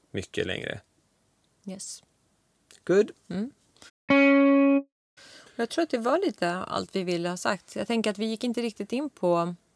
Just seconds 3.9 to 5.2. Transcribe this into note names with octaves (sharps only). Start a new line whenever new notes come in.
C#4